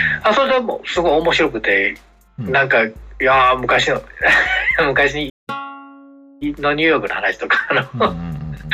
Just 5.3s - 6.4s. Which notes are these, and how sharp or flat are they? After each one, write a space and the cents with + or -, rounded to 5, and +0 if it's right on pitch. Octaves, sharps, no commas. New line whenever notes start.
C#4 +0 F5 -40